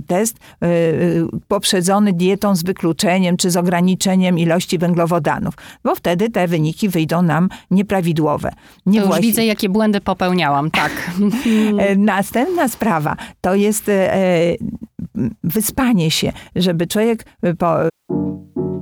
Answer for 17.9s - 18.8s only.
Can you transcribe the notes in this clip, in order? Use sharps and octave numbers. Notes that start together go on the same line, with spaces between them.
F#2 D3 F#3 A#3 D4
F#2 D3 F#3 A#3 D4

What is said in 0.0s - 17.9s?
test poprzedzony dietą z wykluczeniem czy z ograniczeniem ilości węglowodanów, bo wtedy te wyniki wyjdą nam nieprawidłowe. To już widzę, jakie błędy popełniałam, tak. Następna sprawa to jest wyspanie się, żeby człowiek po